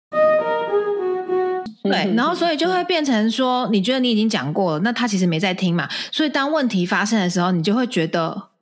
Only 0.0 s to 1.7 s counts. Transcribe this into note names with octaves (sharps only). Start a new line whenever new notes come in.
D#5
A#4
G#4
F#4
F#4